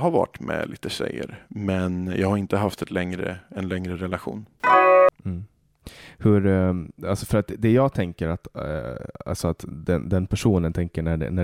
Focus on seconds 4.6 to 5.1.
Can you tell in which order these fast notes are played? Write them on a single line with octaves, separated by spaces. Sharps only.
B4 D#5 F#4 C#5